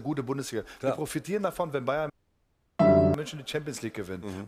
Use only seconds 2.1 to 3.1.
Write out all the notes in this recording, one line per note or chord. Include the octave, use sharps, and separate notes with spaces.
F#2 D3 G3 E5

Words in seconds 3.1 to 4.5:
München die Champions League gewinnt. Mhm.